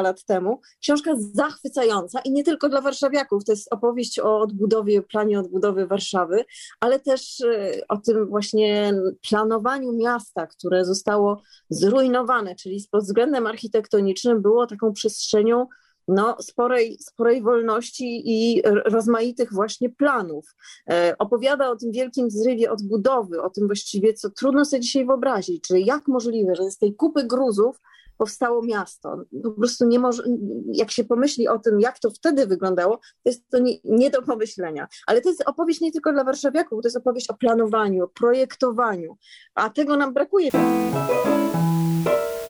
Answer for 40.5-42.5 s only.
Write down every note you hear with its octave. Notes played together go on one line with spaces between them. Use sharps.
F3 A3 B3 C4 E4
C#3 E5
B4 C#5 D#5
G#3 C#4 D4 E4 F#4 A4
E3
A#4 D5 E5 C6